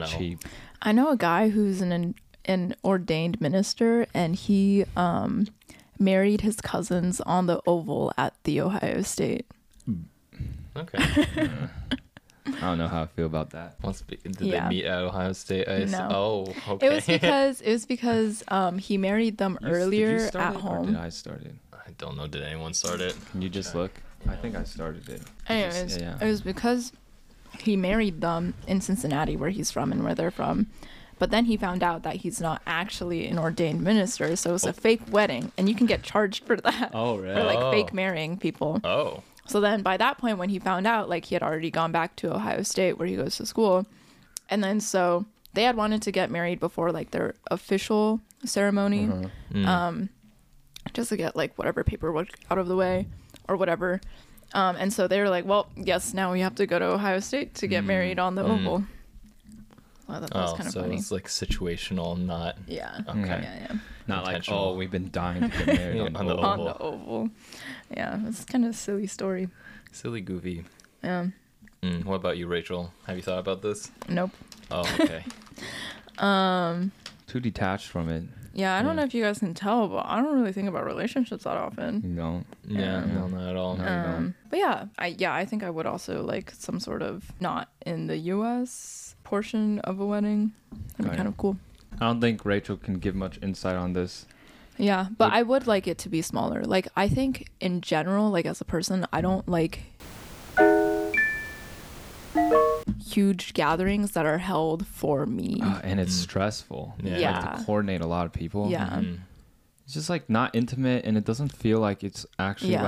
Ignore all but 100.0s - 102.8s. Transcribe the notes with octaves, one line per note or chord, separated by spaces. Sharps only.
E4 G#4 D#5 F#5 F#6
A6 D7
D#4 F5
A#4 D#5 C#6